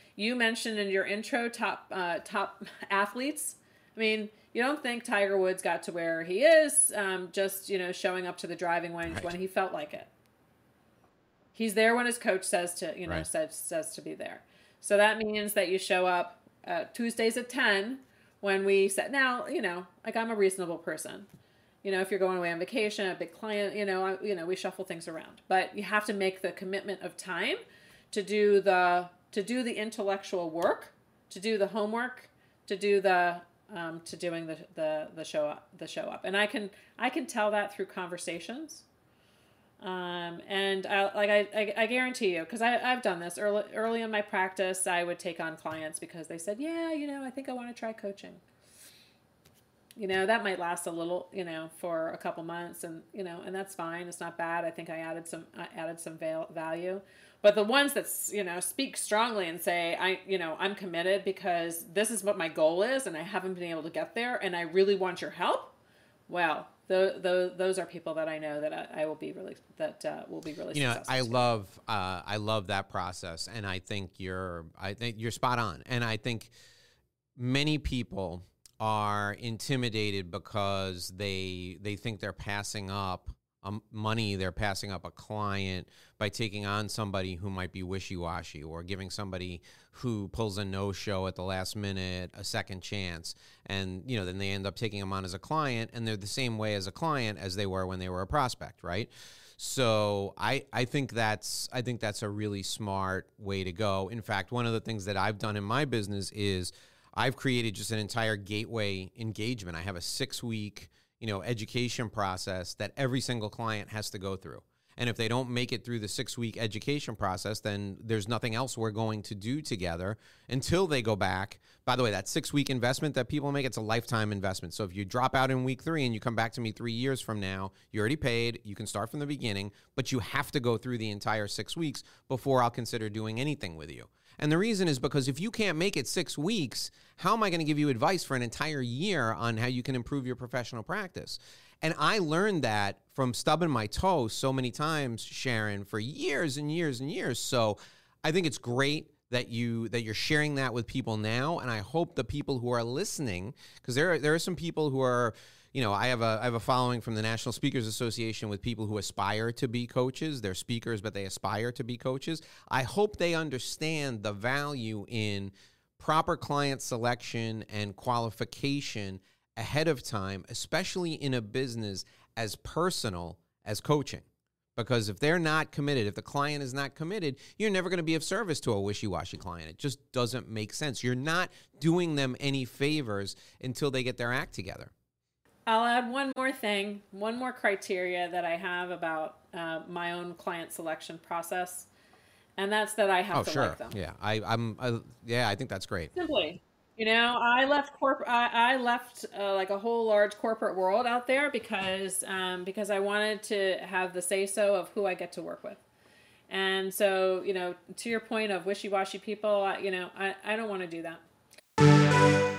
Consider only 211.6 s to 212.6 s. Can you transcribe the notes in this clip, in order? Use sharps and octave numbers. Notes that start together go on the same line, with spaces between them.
G2 D3 A4
B4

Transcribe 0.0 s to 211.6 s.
You mentioned in your intro top uh, top athletes I mean, you don't think Tiger Woods got to where he is um, just, you know, showing up to the driving range right. when he felt like it. He's there when his coach says to, you know, right. says, says to be there. So that means that you show up uh, Tuesdays at 10 when we set. Now, you know, like I'm a reasonable person. You know, if you're going away on vacation, a big client, you know, I, you know, we shuffle things around. But you have to make the commitment of time to do the to do the intellectual work, to do the homework, to do the um, to doing the, the the show up the show up, and I can I can tell that through conversations. Um, and I, like I, I, I guarantee you, because I've done this early early in my practice, I would take on clients because they said, "Yeah, you know, I think I want to try coaching." You know that might last a little you know for a couple months and you know and that's fine. It's not bad. I think i added some i added some value. But the ones that you know speak strongly and say i you know i'm committed because this is what my goal is and i haven't been able to get there and i really want your help well the, the, those are people that I know that I, I will be really that uh, will be really. You know, I love uh, I love that process, and I think you're I think you're spot on, and I think many people are intimidated because they they think they're passing up um, money they're passing up a client by taking on somebody who might be wishy-washy or giving somebody who pulls a no-show at the last minute a second chance and you know then they end up taking them on as a client and they're the same way as a client as they were when they were a prospect right so I, I think that's I think that's a really smart way to go. In fact, one of the things that I've done in my business is I've created just an entire gateway engagement. I have a six week you know education process that every single client has to go through. And if they don't make it through the six week education process, then there's nothing else we're going to do together until they go back. By the way, that six week investment that people make, it's a lifetime investment. So if you drop out in week three and you come back to me three years from now, you're already paid. You can start from the beginning, but you have to go through the entire six weeks before I'll consider doing anything with you. And the reason is because if you can't make it six weeks, how am I going to give you advice for an entire year on how you can improve your professional practice? And I learned that from stubbing my toe so many times, Sharon, for years and years and years. So I think it's great that you that you're sharing that with people now. And I hope the people who are listening because there are, there are some people who are you know I have a I have a following from the National Speakers Association with people who aspire to be coaches. They're speakers but they aspire to be coaches. I hope they understand the value in proper client selection and qualification ahead of time, especially in a business as personal as coaching. Because if they're not committed, if the client is not committed, you're never going to be of service to a wishy washy client. It just doesn't make sense. You're not doing them any favors until they get their act together. I'll add one more thing, one more criteria that I have about uh, my own client selection process, and that's that I have oh, to sure. like them. Yeah, I, I'm. I, yeah, I think that's great. Simply, you know, I left corp. I, I left uh, like a whole large corporate world out there because um, because I wanted to have the say so of who I get to work with. And so, you know, to your point of wishy washy people, you know, I, I don't want to do that.